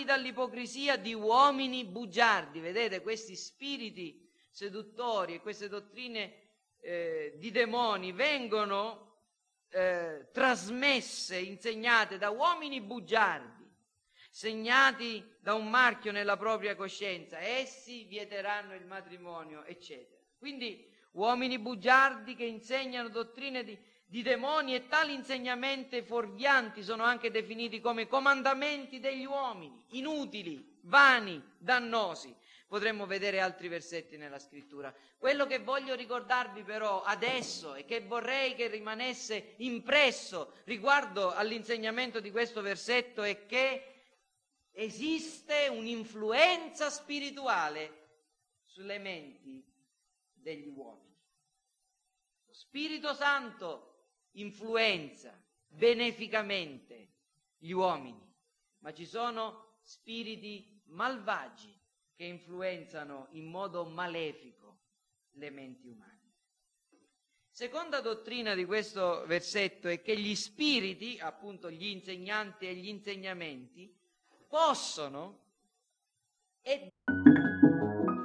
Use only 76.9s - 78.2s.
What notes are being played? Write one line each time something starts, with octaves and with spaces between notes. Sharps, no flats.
F#2 F#6
C#3 E3 G#6
G#6
F#2 F#6
C#3 E3
G#2
F#3 B3 E4
D#6